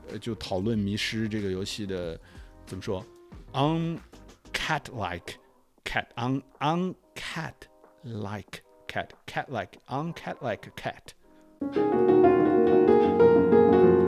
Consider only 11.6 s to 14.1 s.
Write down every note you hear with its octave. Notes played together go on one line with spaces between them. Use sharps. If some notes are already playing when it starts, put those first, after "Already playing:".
C#4
D#3 G#4
A#3 F#4
D#3 F#4
C#4 F4
D#3
F#4
A#3
F#4
D#3
A#3 G#4
F#2
F3 A#4
F#2
A#3 G#4
F#2 F#4
F3